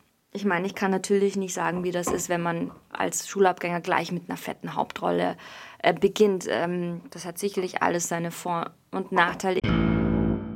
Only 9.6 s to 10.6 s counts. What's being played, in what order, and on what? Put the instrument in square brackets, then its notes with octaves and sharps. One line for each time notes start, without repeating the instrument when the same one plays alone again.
[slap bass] A1 G2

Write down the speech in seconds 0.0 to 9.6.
ich meine, ich kann natürlich nicht sagen, wie das ist, wenn man als Schulabgänger gleich mit einer fetten Hauptrolle äh, beginnt. Ähm, das hat sicherlich alles seine Vor- und Nachteile.